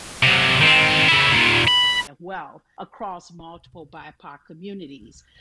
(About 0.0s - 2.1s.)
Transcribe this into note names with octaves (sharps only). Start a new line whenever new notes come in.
C3 F#3
D#3 C4
C#3 E4
D#2 A#2
B5